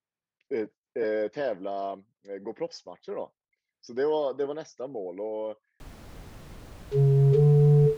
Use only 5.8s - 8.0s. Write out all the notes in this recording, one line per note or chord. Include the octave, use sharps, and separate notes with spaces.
C#3
D3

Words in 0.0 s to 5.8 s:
eh, eh, tävla, eh, gå proffsmatcher då. Så det var, det var nästa mål och